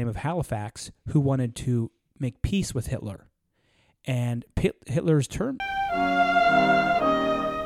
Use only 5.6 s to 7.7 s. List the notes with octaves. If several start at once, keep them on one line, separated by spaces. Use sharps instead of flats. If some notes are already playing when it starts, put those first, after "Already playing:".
Already playing: G5
F#3 A#3 C#4 F5
D#3 G3 C4
D#3 G3 A#3 C#4 D#5